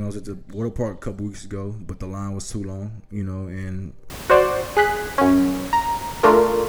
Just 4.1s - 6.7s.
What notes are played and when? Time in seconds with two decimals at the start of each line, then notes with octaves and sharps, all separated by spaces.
4.29 F#4 C5 D5
4.77 G#4 F#6 B6
5.18 F#2 C#4
5.73 A#5
6.23 A3 D4 F4 A#4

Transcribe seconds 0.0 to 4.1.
I was at the water park a couple weeks ago, but the line was too long, you know, and